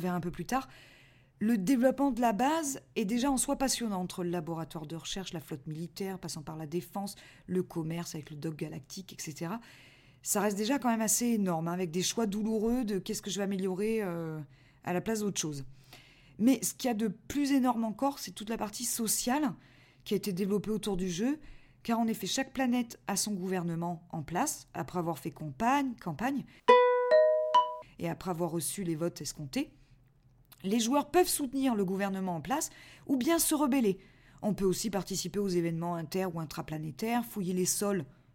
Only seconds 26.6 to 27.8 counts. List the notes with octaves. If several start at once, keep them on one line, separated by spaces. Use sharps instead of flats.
B4 B5
D#5
B5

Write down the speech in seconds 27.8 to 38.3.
et après avoir reçu les votes escomptés. Les joueurs peuvent soutenir le gouvernement en place ou bien se rebeller. On peut aussi participer aux événements inter- ou intraplanétaires, fouiller les sols